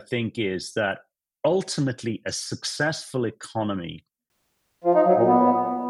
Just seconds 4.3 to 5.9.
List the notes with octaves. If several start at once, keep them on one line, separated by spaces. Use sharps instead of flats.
F3
D#4
F#3
A#2
B3